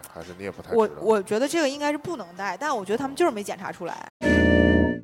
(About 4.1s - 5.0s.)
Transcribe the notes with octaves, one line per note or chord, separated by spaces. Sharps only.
A#1 E2 G#3 D#4 D5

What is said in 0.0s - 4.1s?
还是你也不太知道？我我觉得这个应该是不能带，但我觉得他们就是没检查出来。